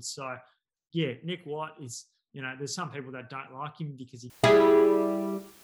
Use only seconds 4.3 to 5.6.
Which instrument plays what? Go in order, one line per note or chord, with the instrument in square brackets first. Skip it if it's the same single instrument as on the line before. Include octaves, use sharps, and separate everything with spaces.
[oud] G3 E4 G#4